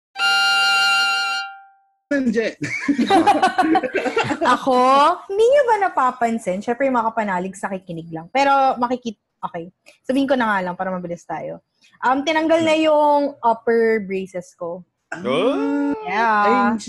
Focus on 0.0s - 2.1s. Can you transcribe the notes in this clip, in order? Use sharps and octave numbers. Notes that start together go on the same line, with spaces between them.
G5 F6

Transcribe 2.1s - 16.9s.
Anje. Ako, hindi niyo ba napapansin? Siyempre, yung mga kapanalig sa kikinig lang. Pero makikita, okay. Sabihin ko na nga lang para mabilis tayo. Um, tinanggal na yung upper braces ko. Oh! Yeah. Ay,